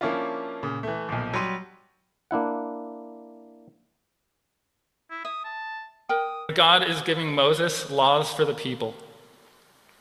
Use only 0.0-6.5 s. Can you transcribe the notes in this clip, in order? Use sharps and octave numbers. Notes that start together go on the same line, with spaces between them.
F3 A#3 C#4 D4 E4 F4
A#2 C#3
E3 A3
B1 A#2 F3
F#3 G3 C6 D#7
A#3 D4 E4 F#5
E4
E5 D#6
A5
A#4 G5 D#6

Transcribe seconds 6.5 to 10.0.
God is giving Moses laws for the people.